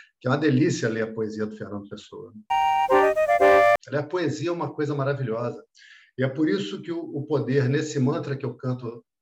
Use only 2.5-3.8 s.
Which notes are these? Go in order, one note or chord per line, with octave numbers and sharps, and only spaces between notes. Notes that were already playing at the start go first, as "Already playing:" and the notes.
Already playing: G5 A#5
D4 G4 C5 G5 A#5
D#5
D#5
D5 F5
D4 G4 C5 D5 F5